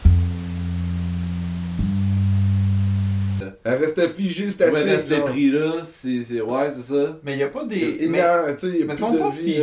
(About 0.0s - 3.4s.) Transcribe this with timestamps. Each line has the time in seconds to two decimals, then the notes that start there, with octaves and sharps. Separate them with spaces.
0.05 F2
1.79 G2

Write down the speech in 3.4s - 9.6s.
Elle restait figée, statique. rester genre. pris là, si, si, ouais, c'est ça. Mais il n'y a pas des. Et mais y ils sont de pas vie, hein.